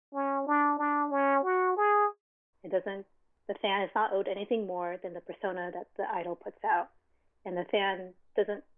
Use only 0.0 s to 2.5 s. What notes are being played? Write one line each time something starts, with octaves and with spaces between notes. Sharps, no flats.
C#4
D4
D4
C#4
F#4
G#4